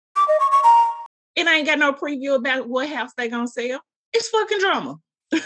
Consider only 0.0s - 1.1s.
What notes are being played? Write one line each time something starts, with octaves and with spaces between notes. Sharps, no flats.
D6
D#5
C#6
C#6
A#5